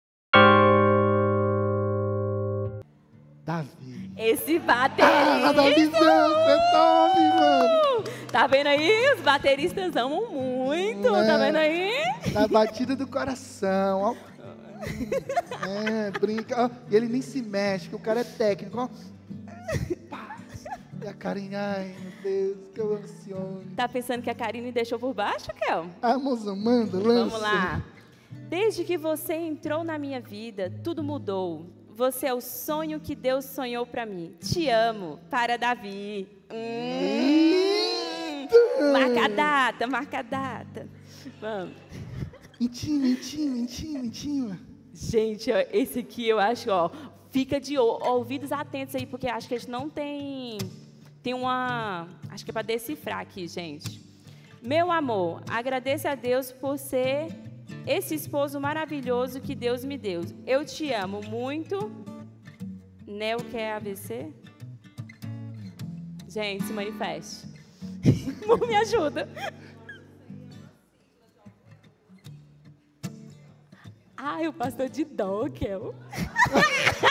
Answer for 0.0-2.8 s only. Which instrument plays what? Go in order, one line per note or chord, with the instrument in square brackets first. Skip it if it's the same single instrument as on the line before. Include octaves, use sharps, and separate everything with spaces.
[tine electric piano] G#2 G4 C5 D5 C#6 F6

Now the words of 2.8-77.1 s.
Davi. Esse baterista. Ah, Davizão, é top, mano. Tá vendo aí? Os bateristas amam muito. Tá é, tá vendo aí? Na batida do coração, ó. É, brinca. Ó, e ele nem se mexe, que o cara é técnico, ó. E a Karine, ai meu Deus, que eu ansioso. Tá pensando que a Karine deixou por baixo, Kel? Ah, moça, manda, lança. Vamos lá. Desde que você entrou na minha vida, tudo mudou. Você é o sonho que Deus sonhou para mim. Te amo, para Davi. Hum. Marca a data, marca a data. Vamos. Intima, intima, intima, intima. Gente, esse aqui eu acho, ó, fica de ouvidos atentos aí, porque acho que a gente não tem tem uma. Acho que é para decifrar aqui, gente. Meu amor, agradeço a Deus por ser esse esposo maravilhoso que Deus me deu. Eu te amo muito. Neo quer AVC? Gente, se manifeste. me ajuda. Ai, o pastor de Dokel.